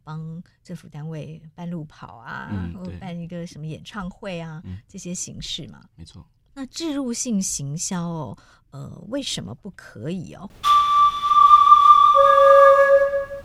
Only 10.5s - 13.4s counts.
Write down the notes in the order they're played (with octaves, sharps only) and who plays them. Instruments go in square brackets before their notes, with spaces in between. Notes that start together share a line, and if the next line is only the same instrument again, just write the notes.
[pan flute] D6
[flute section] C#5